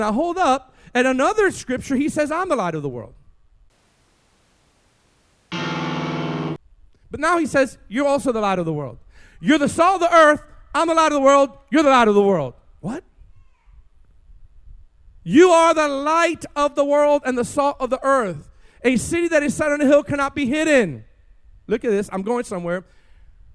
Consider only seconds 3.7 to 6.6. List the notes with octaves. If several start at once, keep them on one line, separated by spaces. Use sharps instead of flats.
D#2 F3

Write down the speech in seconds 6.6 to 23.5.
But now he says, You're also the light of the world. You're the salt of the earth. I'm the light of the world. You're the light of the world. What? You are the light of the world and the salt of the earth. A city that is set on a hill cannot be hidden. Look at this. I'm going somewhere.